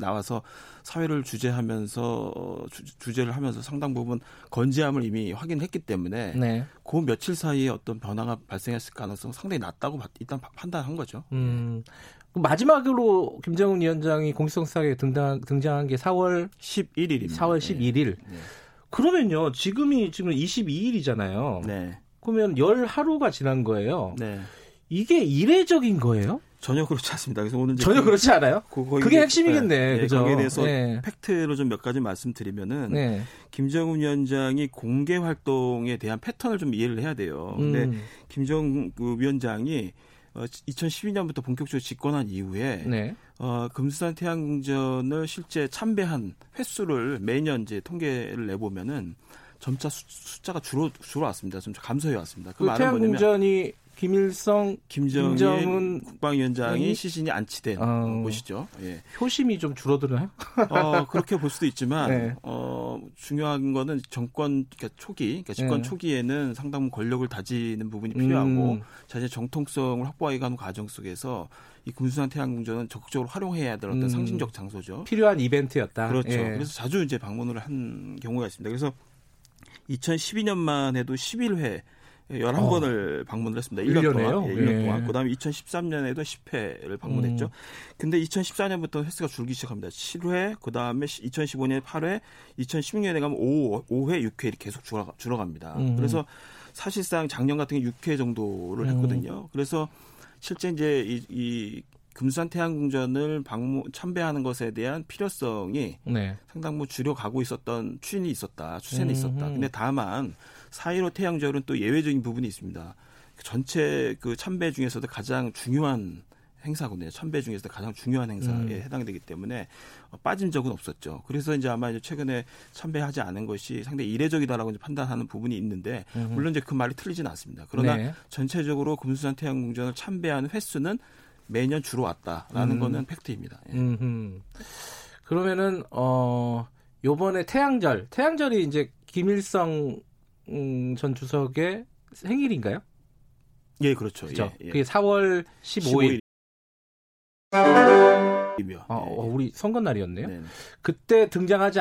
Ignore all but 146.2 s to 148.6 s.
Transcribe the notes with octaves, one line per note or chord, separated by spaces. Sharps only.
G3
D3
B3
G3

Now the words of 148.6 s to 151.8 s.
이며 어, 어, 우리 선거 날이었네요. 네 그때 등장하지